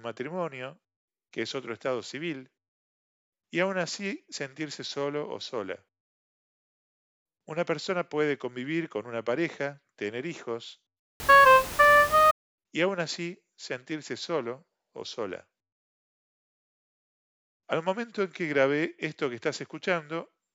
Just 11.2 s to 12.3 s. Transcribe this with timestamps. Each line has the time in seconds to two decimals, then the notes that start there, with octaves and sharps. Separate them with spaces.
11.29 C#5
11.46 C5
11.79 D5
12.13 D#5